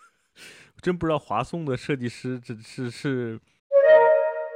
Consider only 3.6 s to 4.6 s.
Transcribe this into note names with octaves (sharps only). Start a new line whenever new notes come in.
C#5
A#4 D#5